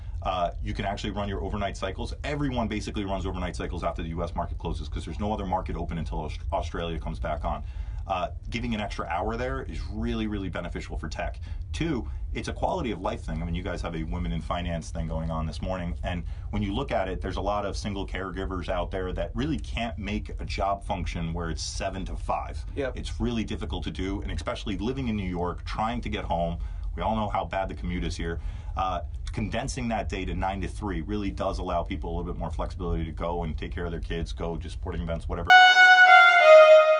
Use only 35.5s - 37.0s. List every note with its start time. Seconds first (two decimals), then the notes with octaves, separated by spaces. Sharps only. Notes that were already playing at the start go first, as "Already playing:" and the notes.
Already playing: F#5
36.07 F5
36.42 D#5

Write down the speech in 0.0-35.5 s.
uh, you can actually run your overnight cycles. Everyone basically runs overnight cycles after the U.S. market closes because there's no other market open until Australia comes back on. Uh, giving an extra hour there is really, really beneficial for tech. Two, it's a quality of life thing. I mean, you guys have a women in finance thing going on this morning, and when you look at it, there's a lot of single caregivers out there that really can't make a job function where it's seven to five. Yep. It's really difficult to do, and especially living in New York, trying to get home. We all know how bad the commute is here. Uh, condensing that day to nine to three really does allow people a little bit more flexibility to go and take care of their kids, go to sporting events, whatever